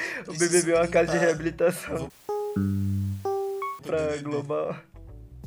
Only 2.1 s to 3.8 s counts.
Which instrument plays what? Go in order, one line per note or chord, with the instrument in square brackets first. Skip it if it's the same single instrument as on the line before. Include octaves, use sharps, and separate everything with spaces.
[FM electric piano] G#4
G2
G4
C#6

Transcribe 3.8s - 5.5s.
pra BBB. global.